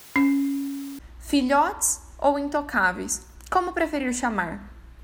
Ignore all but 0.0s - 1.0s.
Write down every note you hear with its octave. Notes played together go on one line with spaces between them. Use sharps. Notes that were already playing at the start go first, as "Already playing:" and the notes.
C#4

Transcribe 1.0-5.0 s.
filhotes ou intocáveis, como preferir chamar.